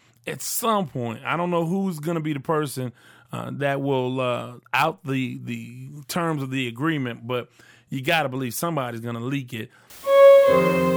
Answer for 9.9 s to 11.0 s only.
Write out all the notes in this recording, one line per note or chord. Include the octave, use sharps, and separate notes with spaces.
C#5
F2 C3 D#3 C5